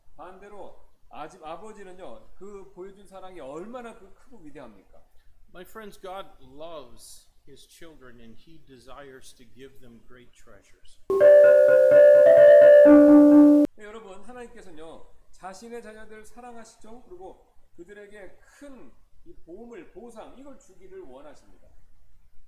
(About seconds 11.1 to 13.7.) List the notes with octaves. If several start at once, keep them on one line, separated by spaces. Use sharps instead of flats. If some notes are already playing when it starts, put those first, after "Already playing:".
Already playing: G4
C5 D5
C5
C5
C5 D5
C5
E5
C5 D5
E5
C5 D5
D4
D4
D4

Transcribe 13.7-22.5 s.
네, 여러분 하나님께서는요 자신의 자녀들을 사랑하시죠. 그리고 그들에게 큰 이 보험을 보상 이걸 주기를 원하십니다.